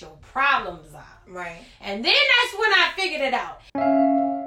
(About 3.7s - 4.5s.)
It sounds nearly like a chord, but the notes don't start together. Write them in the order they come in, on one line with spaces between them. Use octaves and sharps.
C#4 E5 F5